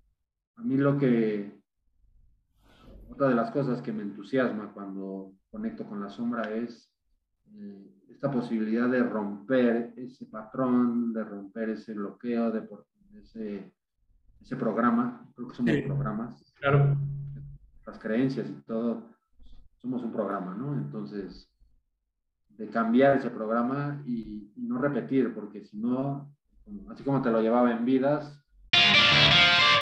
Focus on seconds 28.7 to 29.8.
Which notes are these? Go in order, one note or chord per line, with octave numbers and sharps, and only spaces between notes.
G#3 F4
D4 F4
D2 E4
F3
C5 D5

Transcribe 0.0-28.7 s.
a mí lo que, otra de las cosas que me entusiasma cuando conecto con la sombra es eh, esta posibilidad de romper ese patrón, de romper ese bloqueo, de, ese, ese programa, creo que somos programas. Claro las creencias y todo, somos un programa, ¿no? Entonces, de cambiar ese programa y, no repetir, porque si no, así como te lo llevaba en vidas,